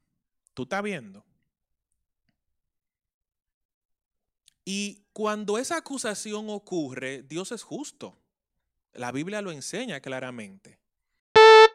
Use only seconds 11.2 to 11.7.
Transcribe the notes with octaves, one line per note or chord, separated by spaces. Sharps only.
A4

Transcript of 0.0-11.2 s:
Tú estás viendo. Y cuando esa acusación ocurre, Dios es justo. La Biblia lo enseña claramente.